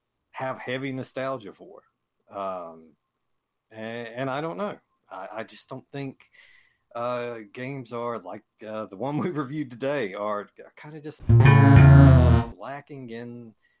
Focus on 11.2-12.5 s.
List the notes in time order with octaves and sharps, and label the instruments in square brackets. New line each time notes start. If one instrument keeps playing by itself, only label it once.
[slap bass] A#2
[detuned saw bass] C3
[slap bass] A2 [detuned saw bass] C#3
[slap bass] E2
[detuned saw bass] C3
B2
A#2